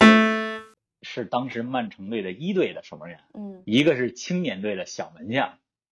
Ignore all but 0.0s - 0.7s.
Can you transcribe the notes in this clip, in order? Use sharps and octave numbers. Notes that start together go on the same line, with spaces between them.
A3